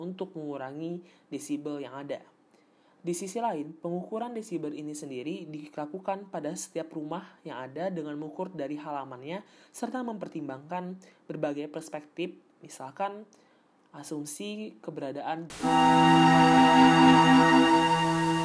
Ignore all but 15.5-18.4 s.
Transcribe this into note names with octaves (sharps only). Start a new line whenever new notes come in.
E3 C4 A#5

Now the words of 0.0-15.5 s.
untuk mengurangi desibel yang ada. Di sisi lain, pengukuran desibel ini sendiri dilakukan pada setiap rumah yang ada dengan mengukur dari halamannya serta mempertimbangkan berbagai perspektif, misalkan asumsi keberadaan